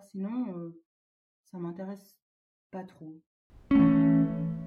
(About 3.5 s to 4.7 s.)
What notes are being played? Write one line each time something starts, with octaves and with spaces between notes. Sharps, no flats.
E3 A3 C#4